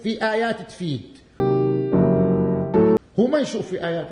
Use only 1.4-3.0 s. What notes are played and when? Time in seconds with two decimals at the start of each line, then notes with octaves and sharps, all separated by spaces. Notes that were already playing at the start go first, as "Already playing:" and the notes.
Already playing: C3 D#3 F#3 A#3 G4
1.92 F#1 F2 C#3 F#3 A#3
2.74 A2 F#3 A3 A4